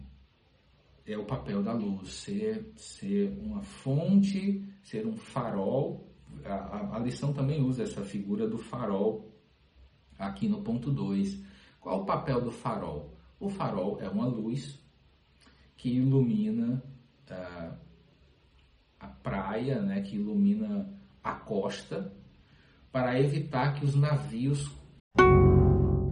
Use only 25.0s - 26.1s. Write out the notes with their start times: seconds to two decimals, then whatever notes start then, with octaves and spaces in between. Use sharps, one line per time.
25.18 F#1 C2 F#4